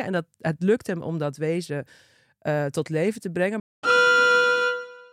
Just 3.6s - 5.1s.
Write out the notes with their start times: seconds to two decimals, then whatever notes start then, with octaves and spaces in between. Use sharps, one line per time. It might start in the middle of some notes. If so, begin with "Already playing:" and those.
3.85 B4 F6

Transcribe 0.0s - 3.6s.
En dat, het lukt hem om dat wezen eh, tot leven te brengen.